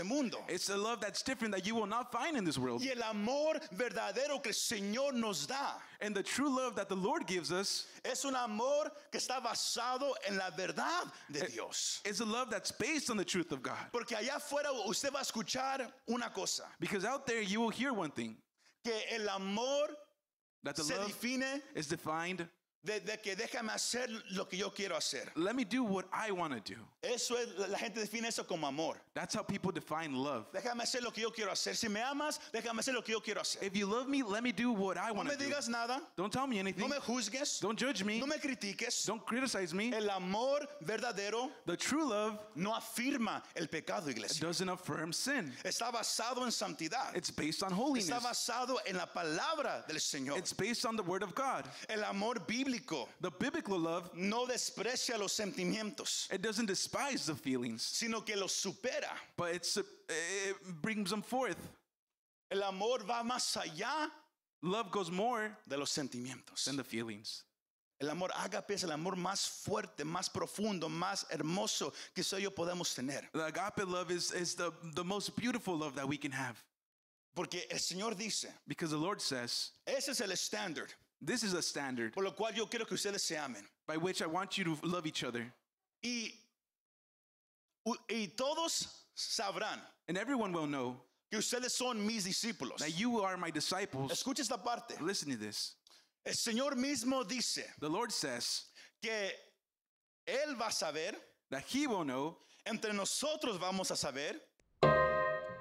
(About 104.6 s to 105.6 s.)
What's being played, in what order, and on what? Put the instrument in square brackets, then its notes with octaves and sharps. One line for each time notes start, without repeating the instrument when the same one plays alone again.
[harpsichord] D2 [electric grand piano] C5 [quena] D#5 [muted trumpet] C6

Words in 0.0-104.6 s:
mundo. It's a love that's different that you will not find in this world. Y el amor verdadero que el Señor nos da And the true love that the Lord gives us es un amor que está basado en la verdad de eh, Dios. is a love that's based on the truth of God. Porque allá afuera usted va a escuchar una cosa, Because out there you will hear one thing que el amor that the love is defined. De, de que déjame hacer lo que yo quiero hacer. Let me do what I want to do. Eso es, la gente define eso como amor. That's how people define love. Déjame hacer lo que yo quiero hacer. Si me amas, déjame hacer lo que yo quiero hacer. If you love me, let me do what I No want me to do. digas nada, Don't tell me no anything. me juzgues, Don't judge me. no me critiques. Don't criticize me. El amor verdadero The true love no afirma el pecado, iglesia. doesn't affirm sin. Está basado en santidad. It's based on Está holiness. basado en la palabra del Señor. It's based on the word of God. El amor bíblico The biblical love, no desprecia los sentimientos, it doesn't despise the feelings, sino que los supera. but it's it brings them forth. El amor va más allá Love goes more de los sentimientos. than the feelings. El amor ágape es el amor más fuerte, más profundo, más hermoso que usted y yo podemos tener. The agape love is, is the, the most beautiful love that we can have. Porque el Señor dice, Because the Lord says, ese es el estándar, This is a standard por lo cual yo quiero que ustedes se amen. by which I want you to love each other. Y, y todos sabrán And everyone will know que ustedes son mis discípulos. that you are my disciples. Escucha esta parte. Listen to this. El Señor mismo dice The Lord says que Él va a saber, that He will know, entre nosotros vamos a saber,